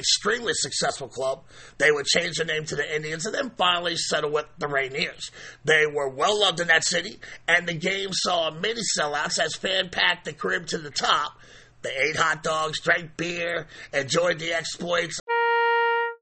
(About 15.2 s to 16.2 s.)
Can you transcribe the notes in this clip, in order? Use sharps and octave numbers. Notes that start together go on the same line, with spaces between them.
A#4